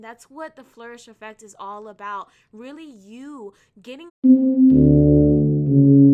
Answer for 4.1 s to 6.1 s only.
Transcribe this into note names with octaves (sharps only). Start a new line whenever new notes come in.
C4
D2
C#3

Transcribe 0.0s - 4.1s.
that's what the Flourish Effect is all about. Really, you getting